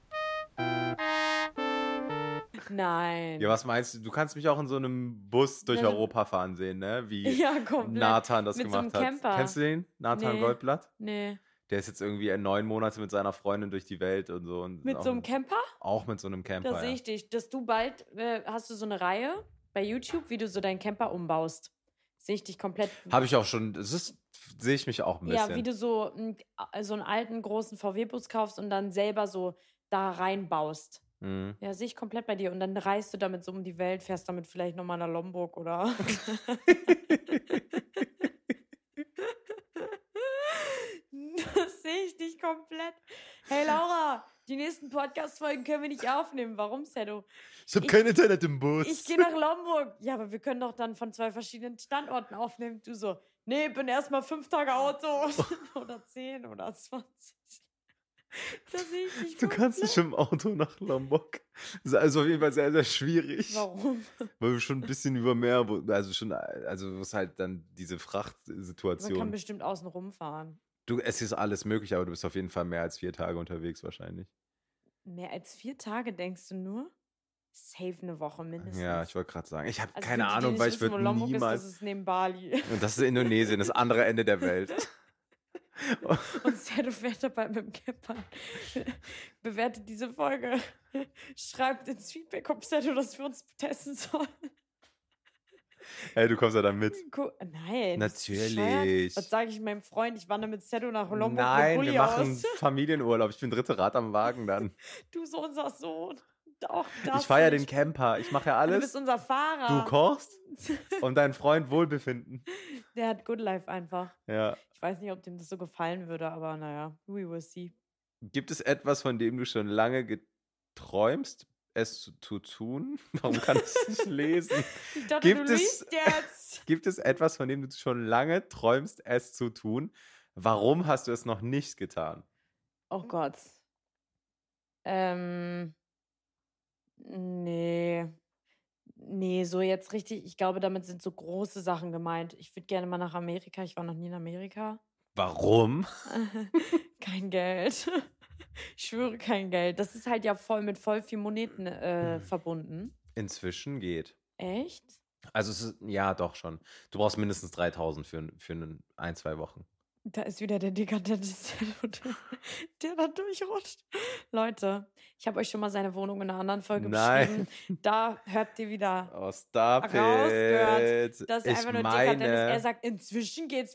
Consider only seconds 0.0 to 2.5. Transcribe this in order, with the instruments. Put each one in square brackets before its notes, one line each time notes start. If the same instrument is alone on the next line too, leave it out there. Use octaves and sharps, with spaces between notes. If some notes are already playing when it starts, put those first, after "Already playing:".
[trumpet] D#5
[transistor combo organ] B2 E4 F4 [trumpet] G5
[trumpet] D#4 [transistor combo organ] G#5 A#5 C6
[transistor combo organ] C4 D4 [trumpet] A4
[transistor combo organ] D3 A#4 [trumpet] A4